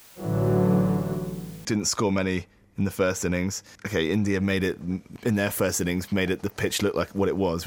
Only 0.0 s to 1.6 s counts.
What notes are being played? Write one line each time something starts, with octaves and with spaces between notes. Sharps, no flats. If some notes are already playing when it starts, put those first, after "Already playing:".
A1 D3 E3 F#3